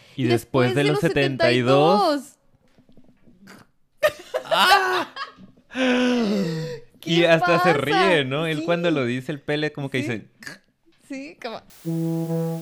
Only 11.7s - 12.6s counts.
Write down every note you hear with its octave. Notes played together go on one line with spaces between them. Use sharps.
E3
E3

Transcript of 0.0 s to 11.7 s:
Y, después, de, los, 72... ¡Ah! Y hasta se ríe, ¿no? Él cuando lo dice el pele como que dice... Sí, como...